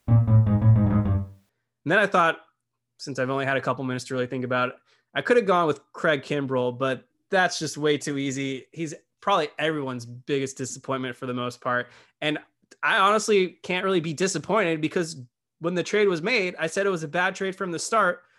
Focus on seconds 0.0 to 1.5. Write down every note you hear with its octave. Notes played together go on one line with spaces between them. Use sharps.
A#2
A2
G#2
A2
G#2
G2
G#2
G2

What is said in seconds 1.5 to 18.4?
And then I thought, since I've only had a couple minutes to really think about it, I could have gone with Craig Kimbrel, but that's just way too easy. He's probably everyone's biggest disappointment for the most part, and I honestly can't really be disappointed because when the trade was made, I said it was a bad trade from the start.